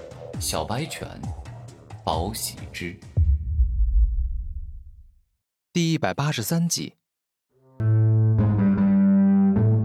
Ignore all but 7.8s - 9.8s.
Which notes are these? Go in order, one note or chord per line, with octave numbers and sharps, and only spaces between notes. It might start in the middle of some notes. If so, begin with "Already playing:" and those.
Already playing: A2 A3
G#2 G#3
G2 G3
G2 G3
A2 A3